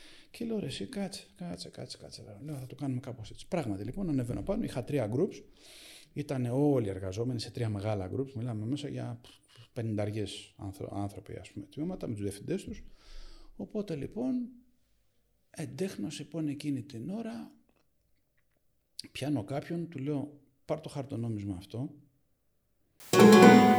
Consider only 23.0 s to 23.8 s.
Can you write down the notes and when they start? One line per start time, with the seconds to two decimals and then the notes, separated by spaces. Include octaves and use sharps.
23.13 F#3
23.19 G#3 A4
23.32 F#3
23.42 G#3 B3